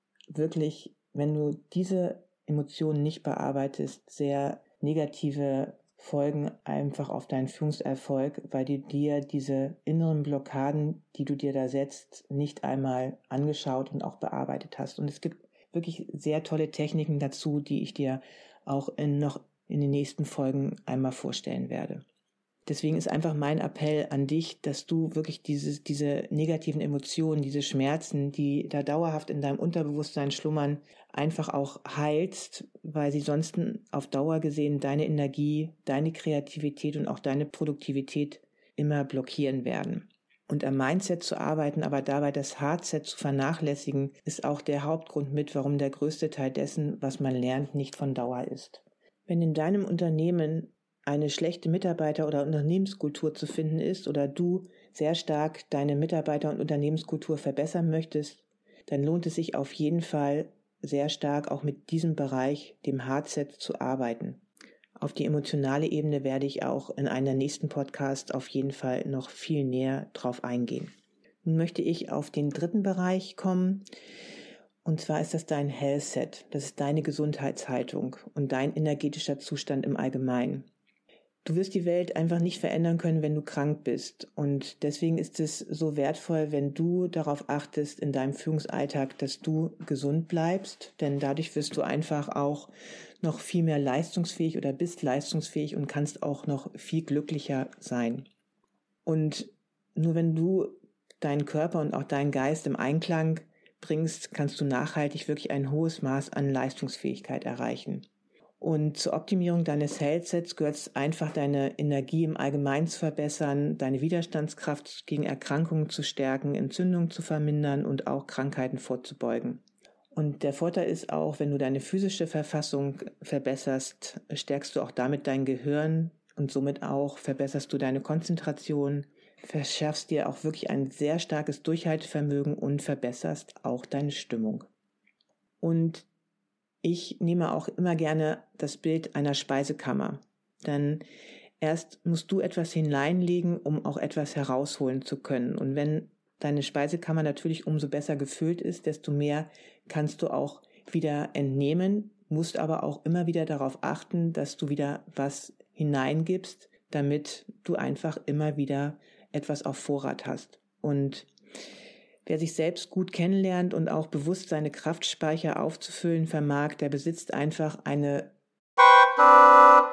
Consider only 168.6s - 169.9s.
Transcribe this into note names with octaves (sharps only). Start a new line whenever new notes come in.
B4 C5 G5 C#6
C4 D4 B4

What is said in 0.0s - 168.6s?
wirklich, wenn du diese Emotionen nicht bearbeitest, sehr negative Folgen einfach auf deinen Führungserfolg, weil du dir diese inneren Blockaden, die du dir da setzt, nicht einmal angeschaut und auch bearbeitet hast. Und es gibt wirklich sehr tolle Techniken dazu, die ich dir auch in noch in den nächsten Folgen einmal vorstellen werde. Deswegen ist einfach mein Appell an dich, dass du wirklich diese, diese negativen Emotionen, diese Schmerzen, die da dauerhaft in deinem Unterbewusstsein schlummern, einfach auch heilst, weil sie sonst auf Dauer gesehen deine Energie, deine Kreativität und auch deine Produktivität immer blockieren werden. Und am Mindset zu arbeiten, aber dabei das Hardset zu vernachlässigen, ist auch der Hauptgrund mit, warum der größte Teil dessen, was man lernt, nicht von Dauer ist. Wenn in deinem Unternehmen eine schlechte Mitarbeiter- oder Unternehmenskultur zu finden ist oder du sehr stark deine Mitarbeiter- und Unternehmenskultur verbessern möchtest, dann lohnt es sich auf jeden Fall sehr stark auch mit diesem Bereich, dem Hardset, zu arbeiten. Auf die emotionale Ebene werde ich auch in einer nächsten Podcast auf jeden Fall noch viel näher drauf eingehen. Nun möchte ich auf den dritten Bereich kommen. Und zwar ist das dein Health Set. Das ist deine Gesundheitshaltung und dein energetischer Zustand im Allgemeinen. Du wirst die Welt einfach nicht verändern können, wenn du krank bist. Und deswegen ist es so wertvoll, wenn du darauf achtest in deinem Führungsalltag, dass du gesund bleibst. Denn dadurch wirst du einfach auch noch viel mehr leistungsfähig oder bist leistungsfähig und kannst auch noch viel glücklicher sein. Und nur wenn du deinen Körper und auch deinen Geist im Einklang bringst, kannst du nachhaltig wirklich ein hohes Maß an Leistungsfähigkeit erreichen. Und zur Optimierung deines Health-Sets gehört es einfach, deine Energie im Allgemeinen zu verbessern, deine Widerstandskraft gegen Erkrankungen zu stärken, Entzündungen zu vermindern und auch Krankheiten vorzubeugen. Und der Vorteil ist auch, wenn du deine physische Verfassung verbesserst, stärkst du auch damit dein Gehirn und somit auch verbesserst du deine Konzentration, verschaffst dir auch wirklich ein sehr starkes Durchhaltevermögen und verbesserst auch deine Stimmung. Und ich nehme auch immer gerne das Bild einer Speisekammer. Denn erst musst du etwas hineinlegen, um auch etwas herausholen zu können. Und wenn deine Speisekammer natürlich umso besser gefüllt ist, desto mehr kannst du auch wieder entnehmen, musst aber auch immer wieder darauf achten, dass du wieder was hineingibst, damit du einfach immer wieder etwas auf Vorrat hast. Und Wer sich selbst gut kennenlernt und auch bewusst seine Kraftspeicher aufzufüllen vermag, der besitzt einfach eine